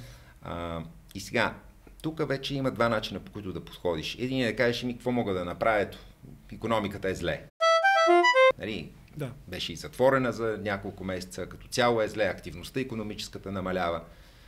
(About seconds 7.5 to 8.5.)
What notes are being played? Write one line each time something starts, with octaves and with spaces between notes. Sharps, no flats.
E5
G5
E5
F4
B5
C5